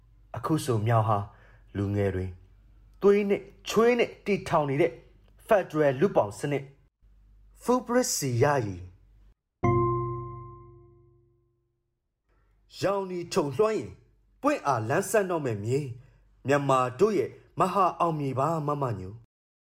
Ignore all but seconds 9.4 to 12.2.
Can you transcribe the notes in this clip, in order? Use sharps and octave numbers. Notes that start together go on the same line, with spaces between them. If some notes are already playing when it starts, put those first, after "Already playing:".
A1 G2 B2 F4 C6